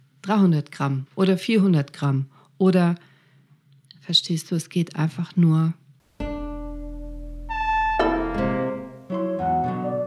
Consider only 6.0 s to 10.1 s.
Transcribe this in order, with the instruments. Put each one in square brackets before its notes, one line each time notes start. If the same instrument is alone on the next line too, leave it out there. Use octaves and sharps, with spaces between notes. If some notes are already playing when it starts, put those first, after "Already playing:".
[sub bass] E1 [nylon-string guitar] D4
[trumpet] A5
[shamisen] E3 C4 A4 [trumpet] A#3
[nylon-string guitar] C3 G#3
[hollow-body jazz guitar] F#3 E4 C6 [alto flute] C#5
[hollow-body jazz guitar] E2 G#2 F#4 [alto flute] F#5
[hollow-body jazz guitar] B2 D3 F#3
[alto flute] D5